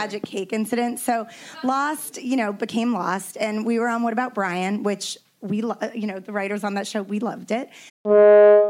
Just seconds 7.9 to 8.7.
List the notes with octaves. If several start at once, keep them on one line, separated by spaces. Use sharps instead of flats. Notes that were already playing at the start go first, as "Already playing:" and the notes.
G#3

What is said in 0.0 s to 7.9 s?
tragic cake incident. So, Lost, you know, became Lost, and we were on What About Brian, which we, lo- uh, you know, the writers on that show, we loved it.